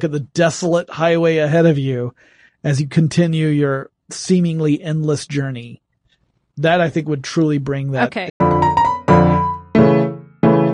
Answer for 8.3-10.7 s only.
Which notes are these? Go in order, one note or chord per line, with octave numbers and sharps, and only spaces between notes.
F2 D3 F3 B5
B5
A#5
A#5
B5
F2 D3 F3 B5
C#3 E3 A3
C#3 E3 A3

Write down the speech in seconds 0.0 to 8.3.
at the desolate highway ahead of you as you continue your seemingly endless journey. That I think would truly bring that Okay.